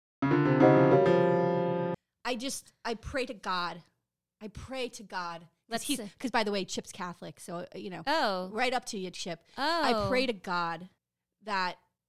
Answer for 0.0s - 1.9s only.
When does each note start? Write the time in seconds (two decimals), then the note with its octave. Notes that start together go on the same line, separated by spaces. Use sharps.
0.22 C#3
0.31 D3 D4 F4 A#4
0.45 C3
0.60 C#3 E4 G4 C5 D#5 F#5
0.75 F3
0.90 G3 F#4 A#4 C#5 F5
1.06 F3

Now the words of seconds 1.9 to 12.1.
I just, I pray to God. I pray to God. Let's Because, by the way, Chip's Catholic. So, uh, you know, Oh. right up to you, Chip. Oh. I pray to God that